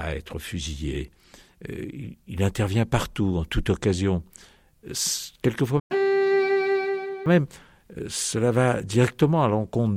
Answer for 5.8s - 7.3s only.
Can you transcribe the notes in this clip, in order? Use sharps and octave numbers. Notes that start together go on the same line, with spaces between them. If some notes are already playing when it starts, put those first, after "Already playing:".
G4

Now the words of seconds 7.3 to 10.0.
même, cela va directement à l'encontre